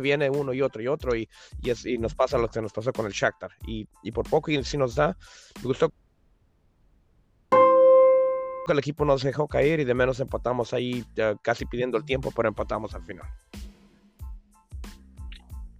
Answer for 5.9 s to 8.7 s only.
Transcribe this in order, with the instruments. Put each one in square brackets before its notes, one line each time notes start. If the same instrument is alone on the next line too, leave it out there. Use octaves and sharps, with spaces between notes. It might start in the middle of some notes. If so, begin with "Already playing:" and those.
[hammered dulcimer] C5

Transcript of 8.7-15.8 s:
que el equipo nos dejó caer y de menos empatamos ahí casi pidiendo el tiempo, pero empatamos al final.